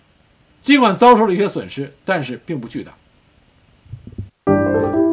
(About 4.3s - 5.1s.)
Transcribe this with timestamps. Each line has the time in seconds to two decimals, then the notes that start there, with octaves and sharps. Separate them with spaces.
4.47 A1 G2 G3 D4 G4
4.66 C5
4.74 A4
4.83 G4
4.93 E4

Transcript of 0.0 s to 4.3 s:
尽管遭受了一些损失，但是并不巨大。